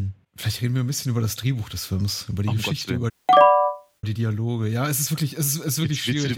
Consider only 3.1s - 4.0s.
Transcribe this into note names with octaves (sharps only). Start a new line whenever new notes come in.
D5 F#5 B5 D6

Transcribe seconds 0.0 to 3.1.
Vielleicht reden wir ein bisschen über das Drehbuch des Films, über die Ach Geschichte, über